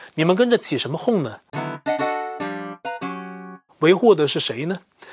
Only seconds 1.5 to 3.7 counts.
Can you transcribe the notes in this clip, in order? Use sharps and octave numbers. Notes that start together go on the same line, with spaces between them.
D3 D#3 F#3 G3 B3 E4
D4 D#5 F#5
D4 F#4 A4 D#5 F#5
F3 G3 D4
B4 F5 A#5
F#3 C#4 G4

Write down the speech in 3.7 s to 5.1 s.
维护的是谁呢？